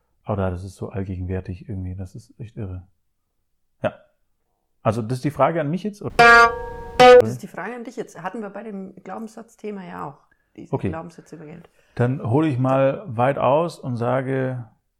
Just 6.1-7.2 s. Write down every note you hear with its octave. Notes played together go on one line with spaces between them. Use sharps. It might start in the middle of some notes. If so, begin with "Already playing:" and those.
A#3
B3